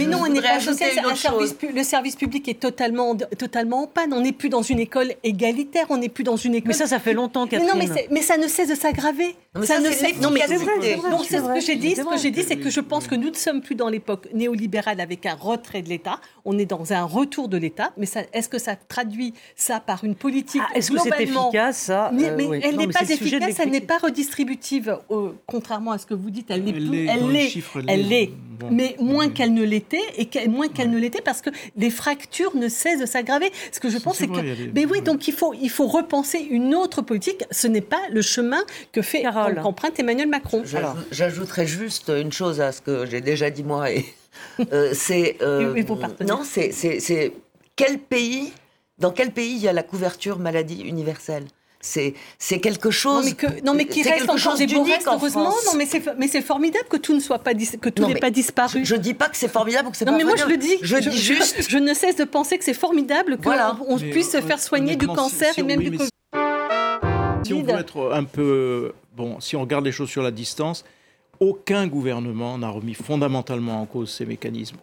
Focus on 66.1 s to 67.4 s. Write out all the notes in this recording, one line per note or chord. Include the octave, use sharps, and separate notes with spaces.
D4 F#4 G#4 D6
A#3 A#4 E5
E2 G2 A#2 F4 G4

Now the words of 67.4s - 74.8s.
Si on veut être un peu bon, si on regarde les choses sur la distance, aucun gouvernement n'a remis fondamentalement en cause ces mécanismes.